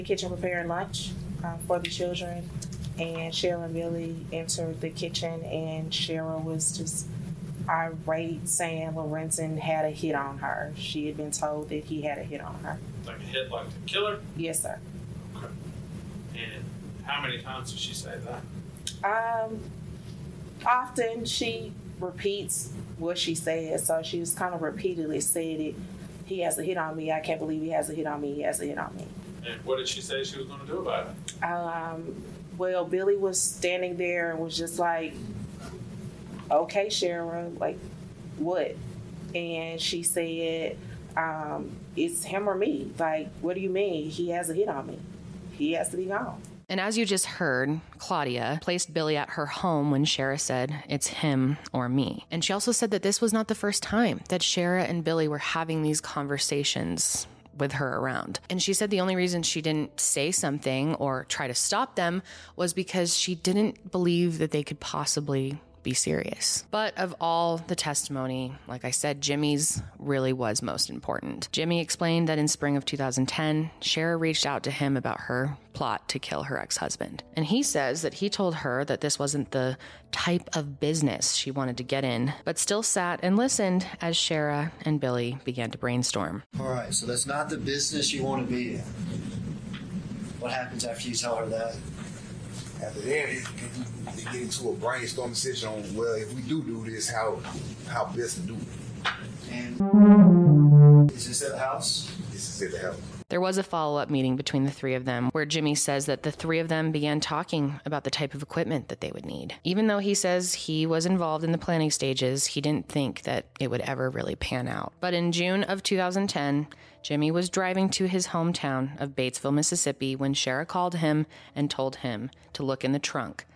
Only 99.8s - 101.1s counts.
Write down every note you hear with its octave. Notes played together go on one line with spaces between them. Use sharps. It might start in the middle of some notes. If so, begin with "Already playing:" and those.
Already playing: G3
G#3
F3
D3
D3